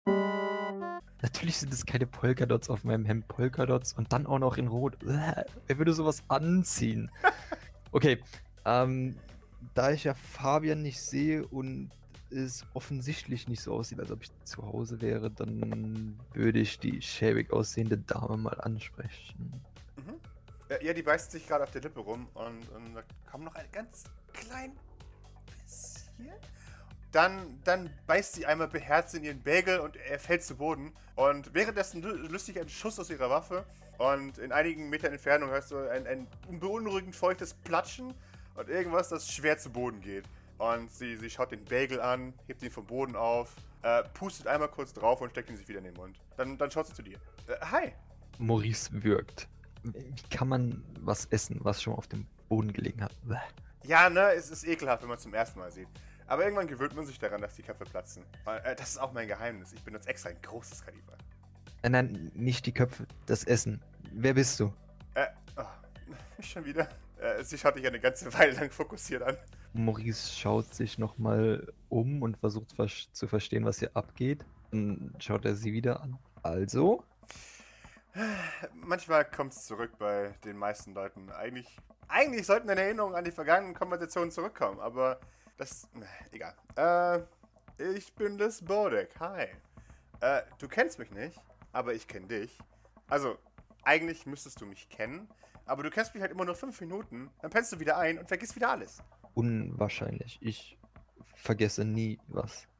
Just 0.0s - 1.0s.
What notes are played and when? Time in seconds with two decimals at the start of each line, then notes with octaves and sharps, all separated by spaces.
0.07 G3 G#3 B5
0.81 F4